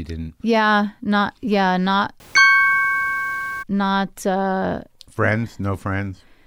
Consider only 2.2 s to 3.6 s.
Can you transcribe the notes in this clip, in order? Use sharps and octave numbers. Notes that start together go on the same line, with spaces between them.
C#6 G6 C#7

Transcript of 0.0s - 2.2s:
You didn't. Yeah, not yeah, not